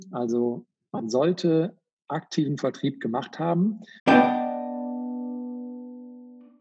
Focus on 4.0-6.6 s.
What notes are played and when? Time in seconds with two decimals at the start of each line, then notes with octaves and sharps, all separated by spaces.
4.07 B3 D4 D5 D#5 G5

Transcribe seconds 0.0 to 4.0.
Also man sollte aktiven Vertrieb gemacht haben.